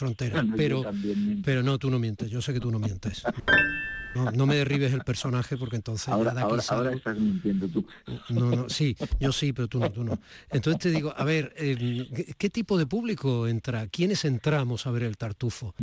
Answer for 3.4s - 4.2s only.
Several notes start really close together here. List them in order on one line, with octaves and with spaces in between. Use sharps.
G6 A6 E7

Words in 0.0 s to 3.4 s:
fronteras, pero, pero no, tú no mientes, yo sé que tú no mientes.